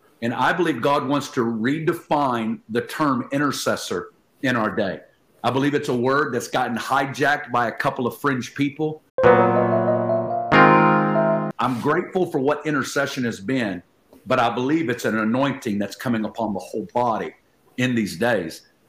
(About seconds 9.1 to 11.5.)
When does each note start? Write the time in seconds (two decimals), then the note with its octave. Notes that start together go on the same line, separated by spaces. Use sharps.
9.18 C5
9.24 A#2 F#3 B3 B4
9.40 C#5
9.56 D#5
9.72 E5
9.88 D#5
10.09 E5
10.30 F5
10.52 D#3 G#3 C4 F4 A#4
11.15 E5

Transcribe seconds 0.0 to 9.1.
and I believe God wants to redefine the term intercessor in our day. I believe it's a word that's gotten hijacked by a couple of fringe people.